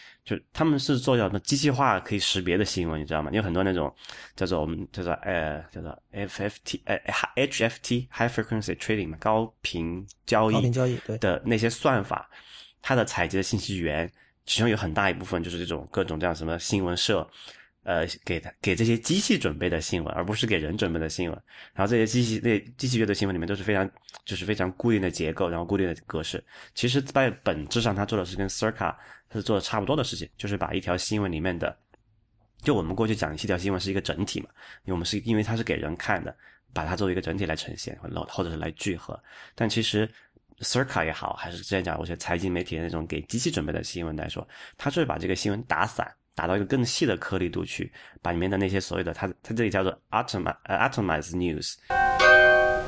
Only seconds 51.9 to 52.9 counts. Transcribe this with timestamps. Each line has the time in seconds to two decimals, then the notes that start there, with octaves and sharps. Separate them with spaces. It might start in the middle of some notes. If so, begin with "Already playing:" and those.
Already playing: F#4 C5 G5
52.19 F#4 C5 D#5 G5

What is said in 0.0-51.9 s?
就他们是做叫什么机器化可以识别的新闻，你知道吗？有很多那种 叫做我们叫做呃叫做 FFT 呃 HFT High Frequency Trading 嘛，高频交易高频交易对的那些算法，它的采集的信息源，其中有很大一部分就是这种各种这样什么新闻社。呃，给他给这些机器准备的新闻，而不是给人准备的新闻。然后这些机器那机器阅读新闻里面都是非常就是非常固定的结构，然后固定的格式。其实，在本质上，它做的是跟 Circa 是做的差不多的事情，就是把一条新闻里面的，就我们过去讲一条新闻是一个整体嘛，因为我们是因为它是给人看的，把它作为一个整体来呈现，或或者是来聚合。但其实 Circa 也好，还是之前讲我觉得财经媒体的那种给机器准备的新闻来说，它就是把这个新闻打散。达到一个更细的颗粒度去，把里面的那些所谓的它它这里叫做 Atom 呃，Atomize news，